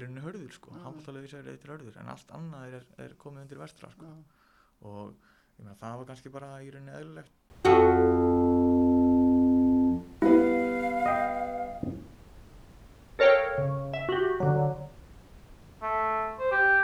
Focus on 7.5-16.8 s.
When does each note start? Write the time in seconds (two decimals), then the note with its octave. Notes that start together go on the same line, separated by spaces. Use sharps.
7.65 F2 F#4
10.22 G3 B3 E4 B4 F5
11.06 D#5 G5
13.19 A4 A#4 C#5 F5 G5
13.58 C#3
13.93 E5
14.09 F#4 G4
14.40 D3 F#3
15.82 A3
16.39 C5
16.52 G4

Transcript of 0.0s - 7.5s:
rauninni hörður sko, Já. handbóltalega vísar heitir hörður en allt annað er, er komið undir vestra sko. Já, og ég meina það var kannski bara í rauninni eðlilegt